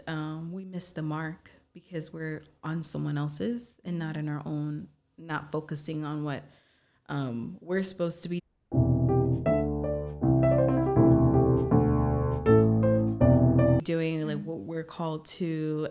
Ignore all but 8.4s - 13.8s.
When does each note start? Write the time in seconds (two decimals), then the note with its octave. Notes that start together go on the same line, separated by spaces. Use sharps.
8.72 E1 E2 C3 E3
9.09 G4
9.46 D2 D3 E5
9.84 D5
10.21 C2 C3 E3
10.43 E5
10.51 D5
10.58 C5
10.68 C4
10.77 E4
10.86 G4
10.96 E1 D2 C3 E3 E4
11.34 G4
11.71 E1 D2 D3
12.46 A1 A2 E3 A4
12.83 C5
13.20 E1 E2 C3 E3 D5
13.59 D5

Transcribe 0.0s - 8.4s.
um, we miss the mark because we're on someone else's and not in our own. Not focusing on what um, we're supposed to be